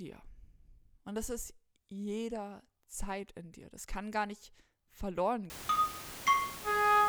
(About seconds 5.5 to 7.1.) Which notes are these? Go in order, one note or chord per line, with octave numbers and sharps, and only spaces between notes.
D#6
C#6 C7
G#4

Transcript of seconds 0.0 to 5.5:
dir. Und es ist jederzeit in dir. Das kann gar nicht verloren